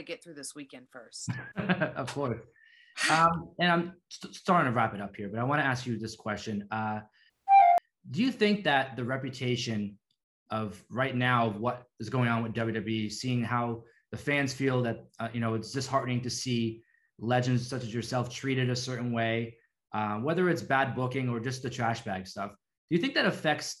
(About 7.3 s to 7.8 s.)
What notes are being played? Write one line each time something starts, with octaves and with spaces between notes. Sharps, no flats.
G5
F5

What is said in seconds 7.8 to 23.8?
do you think that the reputation of right now of what is going on with WWE, seeing how the fans feel that uh, you know it's disheartening to see legends such as yourself treated a certain way, uh, whether it's bad booking or just the trash bag stuff. Do you think that affects